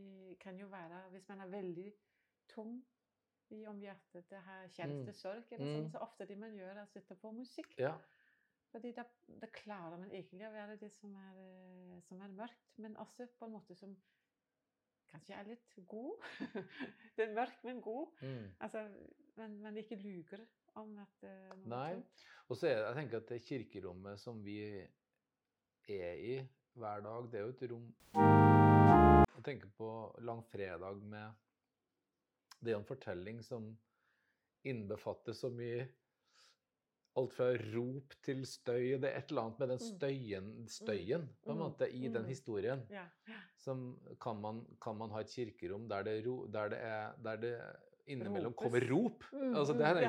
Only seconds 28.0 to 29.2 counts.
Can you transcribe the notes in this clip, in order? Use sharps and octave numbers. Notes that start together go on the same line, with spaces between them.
G#2 D#3 A#3 G4 A#4
D2 D3 G#3 F4 G#4